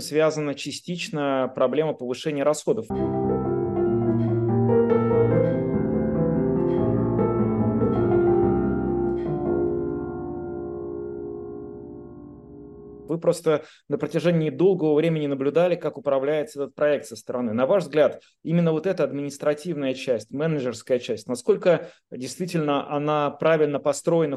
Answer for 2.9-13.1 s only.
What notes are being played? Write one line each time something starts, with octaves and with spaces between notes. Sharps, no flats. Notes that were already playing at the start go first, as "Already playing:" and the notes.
Already playing: C2 G4
E4
C2
G4
C2
A4
C2 F4
C2
F4
A#2
F4
A#2 E4
A#2 F4
A#2 G4
A#2 A#4
A#2 A4
A#1 A#4
E3 C5
C3
D2
D2
E3
C3
F3
A#1
F3
F3 A4
A2
A#1
C2 A4
F4
C2
F4
F3 G4
C2
C2
F3
F3
D3 F4
E2 F4